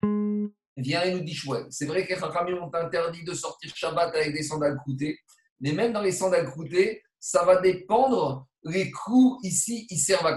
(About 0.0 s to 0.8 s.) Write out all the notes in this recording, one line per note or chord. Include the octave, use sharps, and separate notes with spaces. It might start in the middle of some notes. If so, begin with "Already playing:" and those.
G#3